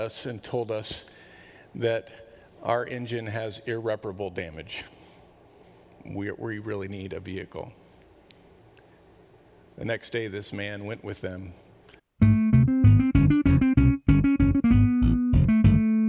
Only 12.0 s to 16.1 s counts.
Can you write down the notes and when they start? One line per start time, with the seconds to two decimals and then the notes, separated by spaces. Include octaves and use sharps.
12.21 A#1 G#2 A3
12.53 D2 C3 A3
12.68 C4
12.84 G#1 G#2 B3
12.99 C4
13.14 G1 F2 D3 C#4
13.30 D4
13.46 F1 E2 C#3 C#4
13.61 C4
13.77 C2 B2 C#4
14.08 G1 G2 D3 C#4
14.24 C#4
14.39 F#1 E2 C#3 C#4
14.55 C#4
14.64 A#3
14.70 G#1 G#2 B3
15.01 A1 A2
15.33 F1 D#2 C#3
15.48 A3
15.64 G#1 G2 D3 A3